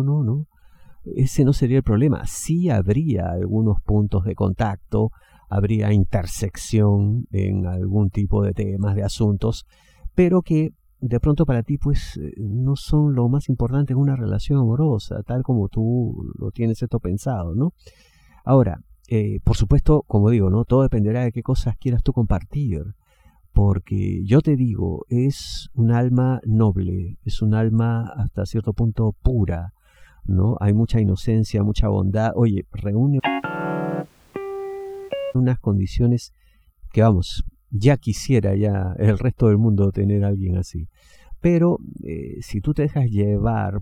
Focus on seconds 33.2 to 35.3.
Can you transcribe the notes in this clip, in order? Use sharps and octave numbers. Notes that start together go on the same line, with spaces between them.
C#4 F#4 F5 G#5 A#5
D3 E3 F#3 A5 F6
G4
C#5